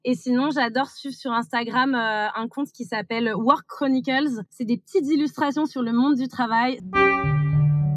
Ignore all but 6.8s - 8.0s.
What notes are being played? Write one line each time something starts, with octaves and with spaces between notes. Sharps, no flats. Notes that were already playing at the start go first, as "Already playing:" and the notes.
Already playing: F#3
C#4 G4
D3
D3
F#3